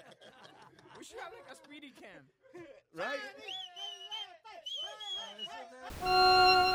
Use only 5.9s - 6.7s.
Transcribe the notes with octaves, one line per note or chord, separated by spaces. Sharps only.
F#4 F6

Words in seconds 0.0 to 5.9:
We should have like a speedy cam. Right?